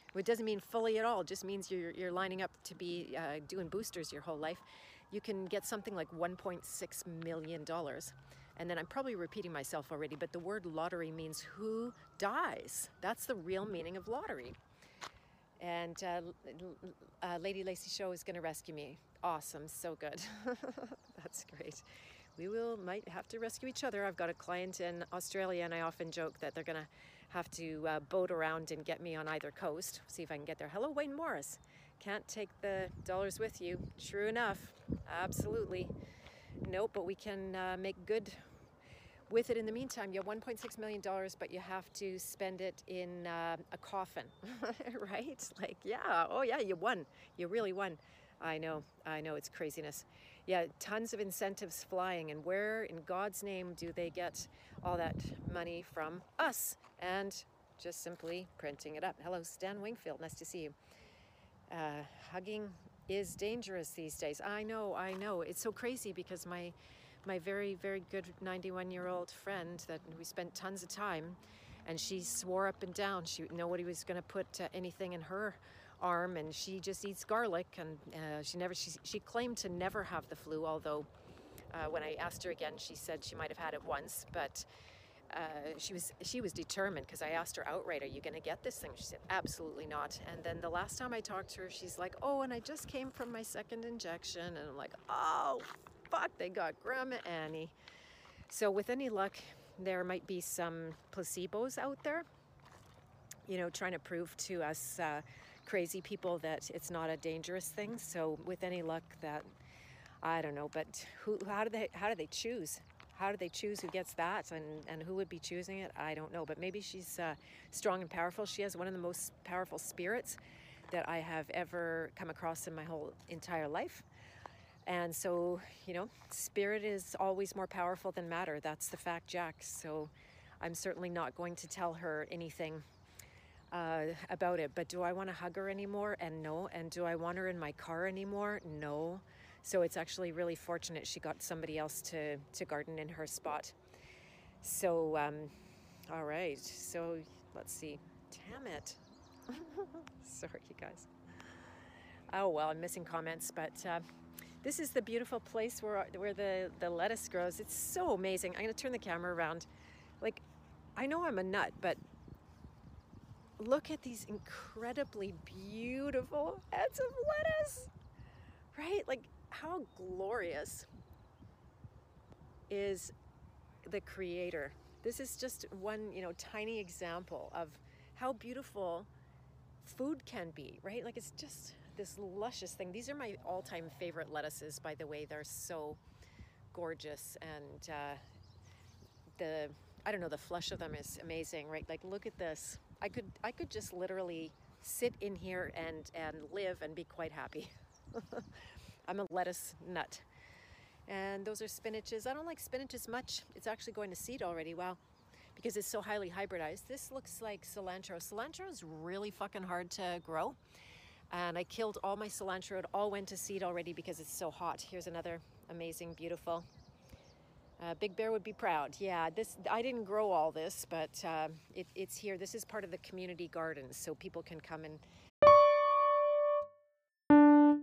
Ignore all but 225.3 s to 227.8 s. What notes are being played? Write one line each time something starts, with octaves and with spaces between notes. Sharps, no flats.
D5 C#6
D4